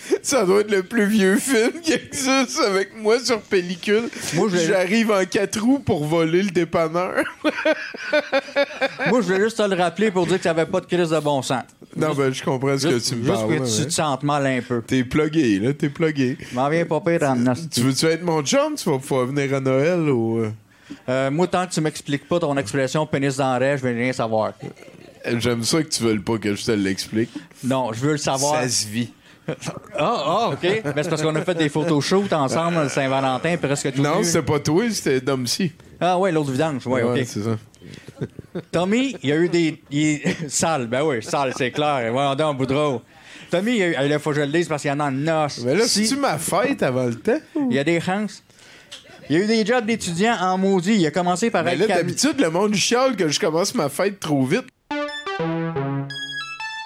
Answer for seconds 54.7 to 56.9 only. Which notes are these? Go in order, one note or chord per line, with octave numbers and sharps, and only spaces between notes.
D4
A6
G4
E3
C#3
G#6
E6
A5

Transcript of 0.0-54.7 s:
Ça doit être le plus vieux film qui existe avec moi sur pellicule. Moi, J'arrive en quatre roues pour voler le dépanneur. moi, je voulais juste te le rappeler pour dire que ça avait pas de crise de bon sens. non, ben, je comprends ce que Juste, tu me juste parles. que là, tu ouais. te sentes mal un peu. T'es plugué, là, t'es plugué. M'en viens pas pire en. Tu veux-tu être mon chum? Tu vas pouvoir venir à Noël ou... euh? Euh, moi, tant que tu m'expliques pas ton expression pénis dans je vais rien savoir. J'aime ça que tu veuilles pas que je te l'explique. Non, je veux le savoir. Ça se vit. Ah, ah, OK. Ben, c'est parce qu'on a fait des photoshoots ensemble le Saint-Valentin, presque tout Non, c'était pas toi, c'était Domsi. Ah ouais, l'autre vidange. Ouais, OK. c'est ça. Tommy, il y a eu des... il- Sale, ben oui, sale, c'est clair. Voyons donc, Boudreau. Tommy, il y a eu... Là, faut que je le dise parce qu'il y en a une noce. Mais là, Si- c'est-tu ma fête avant le temps? Il y a des chances. Il y a eu des jobs d'étudiants en maudit. Il a commencé par Mais là, cam- d'habitude, le monde chiale que je commence ma fête trop vite.